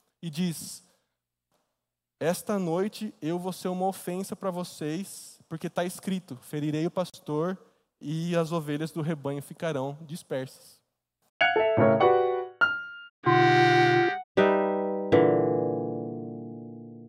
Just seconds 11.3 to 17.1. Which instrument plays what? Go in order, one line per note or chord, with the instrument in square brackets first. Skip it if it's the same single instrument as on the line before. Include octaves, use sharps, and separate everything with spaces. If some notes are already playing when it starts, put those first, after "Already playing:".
[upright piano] F5 F#5 F#6 G#6 C#7 F7
A4 E5
A2 C#3 E4 A#4 C#5
F#4 G4 B4 D5 F#5 C#6
F6
[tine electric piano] B2 D3 D#4 [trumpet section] G#3 G4 [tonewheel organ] F4 [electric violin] F#5
[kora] G3 D#4 B4 E5
A#2 D3 E3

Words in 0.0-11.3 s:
e diz: Esta noite eu vou ser uma ofensa para vocês, porque está escrito: ferirei o pastor e as ovelhas do rebanho ficarão dispersas.